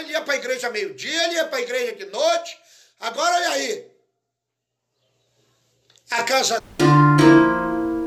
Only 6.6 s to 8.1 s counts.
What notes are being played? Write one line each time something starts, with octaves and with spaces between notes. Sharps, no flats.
D3 F4
F3 A#3 E4